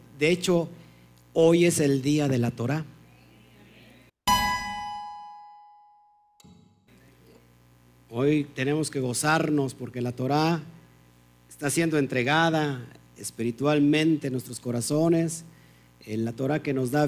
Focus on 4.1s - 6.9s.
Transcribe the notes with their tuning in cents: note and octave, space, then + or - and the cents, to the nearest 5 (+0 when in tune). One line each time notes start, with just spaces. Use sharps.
G#5 +0 B5 +10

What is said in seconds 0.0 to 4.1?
De hecho, hoy es el día de la Torah.